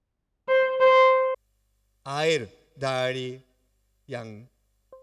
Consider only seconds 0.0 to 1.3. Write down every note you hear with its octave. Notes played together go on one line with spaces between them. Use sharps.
C5
C5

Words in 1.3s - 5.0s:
air dari yang